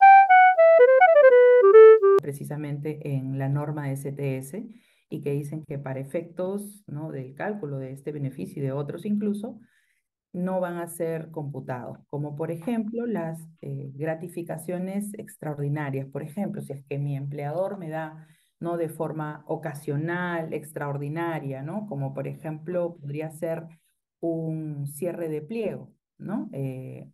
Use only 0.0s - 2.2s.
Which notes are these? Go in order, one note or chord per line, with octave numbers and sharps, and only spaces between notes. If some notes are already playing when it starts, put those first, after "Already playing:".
G5
F#5
E5
B4
C5
F#5
E5
D5
C5
B4
G4
A4
G4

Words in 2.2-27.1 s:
precisamente en la norma de CTS y que dicen que para efectos ¿no? del cálculo de este beneficio y de otros incluso, no van a ser computados, como por ejemplo las eh, gratificaciones extraordinarias. Por ejemplo, si es que mi empleador me da no de forma ocasional, extraordinaria, ¿no? Como por ejemplo podría ser un cierre de pliego, ¿no? Eh,